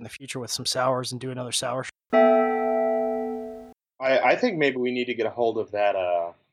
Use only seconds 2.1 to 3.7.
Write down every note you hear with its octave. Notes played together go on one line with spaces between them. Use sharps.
B3 A4 E5 G5